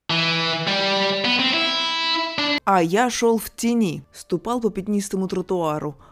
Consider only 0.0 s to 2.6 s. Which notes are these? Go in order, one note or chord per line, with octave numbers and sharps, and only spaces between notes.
E3
G3
B3
C4
E4
D4